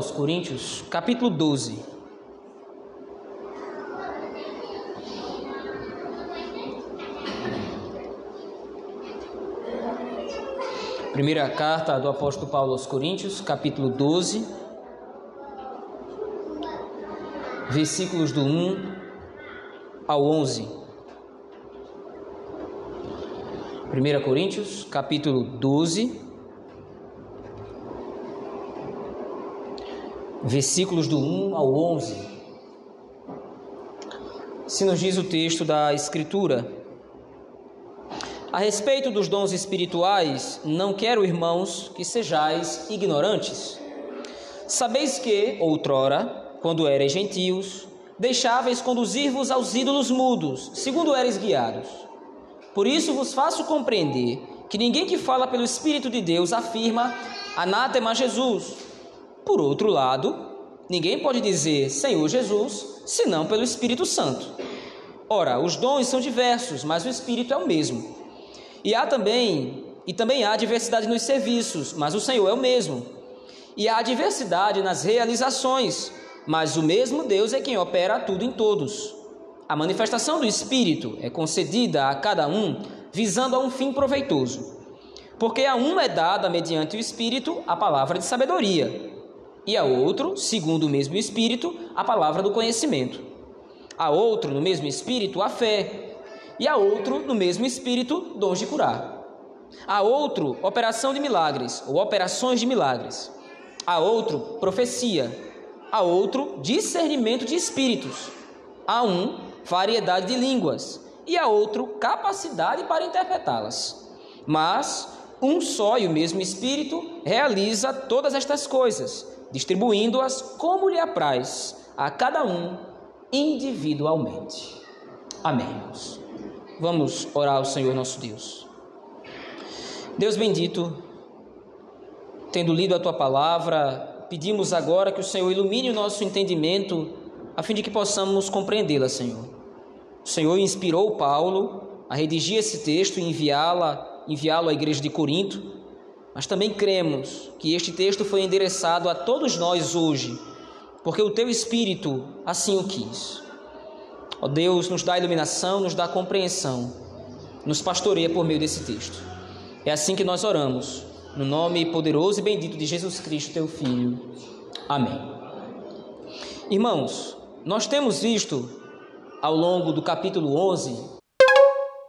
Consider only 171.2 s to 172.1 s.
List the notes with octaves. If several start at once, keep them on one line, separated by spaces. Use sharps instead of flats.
C5
G#5
C#5